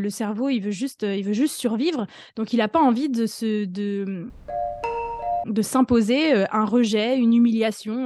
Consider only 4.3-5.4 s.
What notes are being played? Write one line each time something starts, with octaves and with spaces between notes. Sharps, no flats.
D5 F5
A#4 A#5
D5 F5